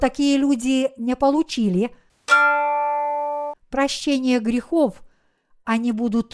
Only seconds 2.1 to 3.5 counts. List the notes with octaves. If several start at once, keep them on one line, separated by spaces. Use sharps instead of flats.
D4 C#6 F6